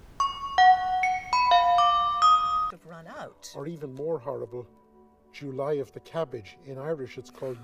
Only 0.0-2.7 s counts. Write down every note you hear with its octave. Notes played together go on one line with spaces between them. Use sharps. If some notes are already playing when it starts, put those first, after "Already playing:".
C#6
F#5
C#7
B5
F5
D6
D#6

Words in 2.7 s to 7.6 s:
have run out. Or even more horrible, July of the cabbage. In Irish, it's called